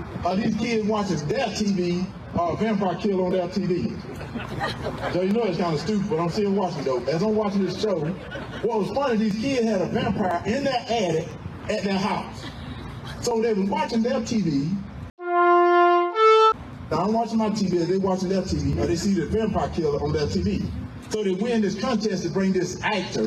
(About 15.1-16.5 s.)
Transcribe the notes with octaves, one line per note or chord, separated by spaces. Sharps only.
F4
A4